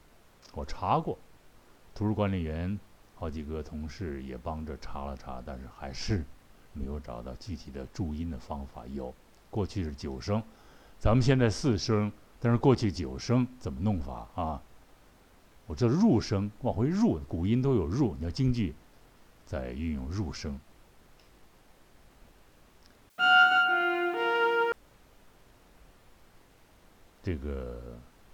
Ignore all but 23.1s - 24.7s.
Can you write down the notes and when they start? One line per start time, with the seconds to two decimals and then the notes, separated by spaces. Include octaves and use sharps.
23.20 F#5 F6
23.70 F4
24.16 A#4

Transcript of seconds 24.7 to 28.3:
这个